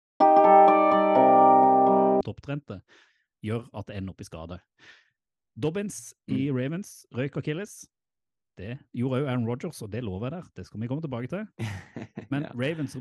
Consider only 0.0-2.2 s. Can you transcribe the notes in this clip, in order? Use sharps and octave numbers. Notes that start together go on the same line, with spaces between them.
D#4 G4
G4
G3 A4
D#4 D5
G3 D5
C3 A#4
D#4
D#4
G3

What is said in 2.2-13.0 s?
topptrente, gjør at det ender opp i skade. Dobbins i Ravens røyk Achilles. Det gjorde òg Aaron Rodgers, og det lover jeg der. Det skal vi komme tilbake til. Men Ja. Ravens